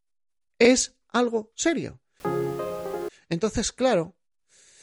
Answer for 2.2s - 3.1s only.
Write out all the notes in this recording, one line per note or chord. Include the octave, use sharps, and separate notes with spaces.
F2 C#3 F3 F4 G#4
C5 D#5
G4
F4 G#4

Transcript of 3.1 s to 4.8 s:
Entonces, claro,